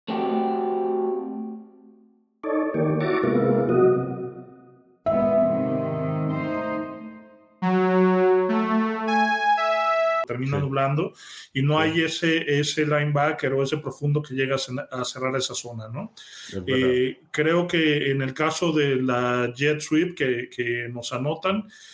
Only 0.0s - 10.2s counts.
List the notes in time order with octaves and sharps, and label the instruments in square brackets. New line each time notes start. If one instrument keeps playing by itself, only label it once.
[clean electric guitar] A3 C4 F#4 G4
[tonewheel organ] D#4 A4 C#5 D5
D#3 A#3 G4 C#5 D5
E4 F#4 A5 A#5 C#6 D6
C3 G#3 A#3 B3 E4 F4
C3 F#3 F#4 D#5
[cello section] A#2 G#3 B3 [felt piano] E5
[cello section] G#2 C3 D#3
A3 D#4 C5
[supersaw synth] F#3
A3
G#5
E5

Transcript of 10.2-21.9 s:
termina nublando y no hay ese, ese linebacker o ese profundo que llega a cerrar esa zona, ¿no? creo que en el caso de la jet sweep que, que nos anotan,